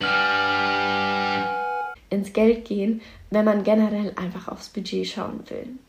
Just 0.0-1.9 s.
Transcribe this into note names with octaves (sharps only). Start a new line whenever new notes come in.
G2 G3 B4 F#5 G#5 F6 F#7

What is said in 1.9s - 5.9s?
ins Geld gehen, wenn man generell einfach aufs Budget schauen will.